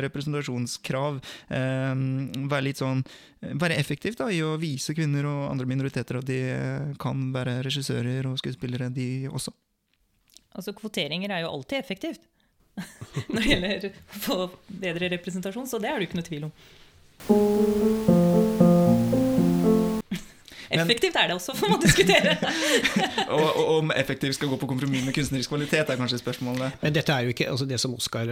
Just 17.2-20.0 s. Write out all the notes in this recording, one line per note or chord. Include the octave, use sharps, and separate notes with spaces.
G#3
A3
A3
F3
A3
F3
A#2
C4
F3
A3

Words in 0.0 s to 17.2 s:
representasjonskrav eh, være litt sånn være effektivt da, i å vise kvinner og andre minoriteter at de eh, kan være regissører og skuespillere, de også? Altså, Kvoteringer er jo alltid effektivt når det gjelder å få bedre representasjon, så det er det ikke noe tvil om.